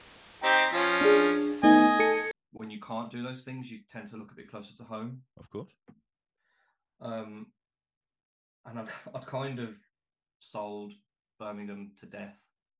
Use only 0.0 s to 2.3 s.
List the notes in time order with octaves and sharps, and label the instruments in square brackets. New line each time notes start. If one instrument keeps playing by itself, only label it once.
[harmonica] C4 D#4 G4
F3 C#4
[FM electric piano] D4 G#4
[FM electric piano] A3 B3 D#4 [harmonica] D#5 G#5
[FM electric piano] A4 D#6 C#7